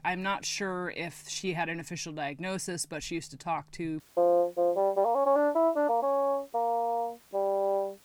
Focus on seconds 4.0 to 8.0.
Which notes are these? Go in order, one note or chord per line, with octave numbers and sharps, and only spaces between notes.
F3
F3
G3
G3
A#3
C#4
C#4
D4
E4
D4
A#3
C#4
A#3
G3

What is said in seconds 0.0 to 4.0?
I'm not sure if she had an official diagnosis, but she used to talk to